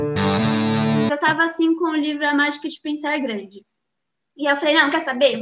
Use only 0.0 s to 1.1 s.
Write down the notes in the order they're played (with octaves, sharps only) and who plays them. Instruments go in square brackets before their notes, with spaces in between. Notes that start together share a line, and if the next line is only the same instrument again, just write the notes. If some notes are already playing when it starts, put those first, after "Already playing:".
Already playing: [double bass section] D3
[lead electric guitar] G2
[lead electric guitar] A2 [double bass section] D3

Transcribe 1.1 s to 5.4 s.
Eu tava assim com o livro A Mágica de Pensar Grande. E eu falei, não, quer saber?